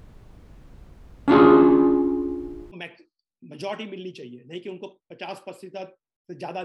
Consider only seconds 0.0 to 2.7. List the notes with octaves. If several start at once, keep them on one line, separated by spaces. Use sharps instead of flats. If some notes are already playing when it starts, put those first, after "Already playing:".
C#4 D4 F4 G#4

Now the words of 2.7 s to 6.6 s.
मेजोरिटी मिलनी चाहिए नहीं कि उनको पचास प्रतिशत से ज़्यादा